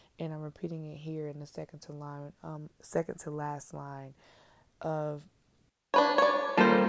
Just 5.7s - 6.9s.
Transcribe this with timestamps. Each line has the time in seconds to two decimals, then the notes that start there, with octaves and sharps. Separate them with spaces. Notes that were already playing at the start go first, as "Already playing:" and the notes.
5.94 D4 B4 C#5
6.18 C#5 D5
6.57 G3 A#3 F4 A4 C5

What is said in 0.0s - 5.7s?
and I'm repeating it here in the second to line, um, second to last line of